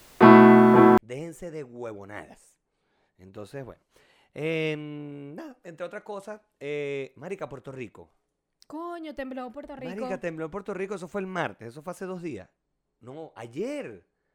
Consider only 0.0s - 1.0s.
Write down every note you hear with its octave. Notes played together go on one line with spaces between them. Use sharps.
B2 A3 E4
B2 A3 E4